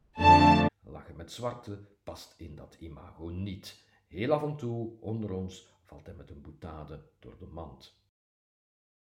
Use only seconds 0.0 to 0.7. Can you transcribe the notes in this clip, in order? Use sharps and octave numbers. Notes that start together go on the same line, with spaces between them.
F2 D3 F3 A3 D4 A5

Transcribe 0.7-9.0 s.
Lachen met zwarte past in dat imago niet. Heel af en toe, onder ons, valt hij met een boutade door de mand.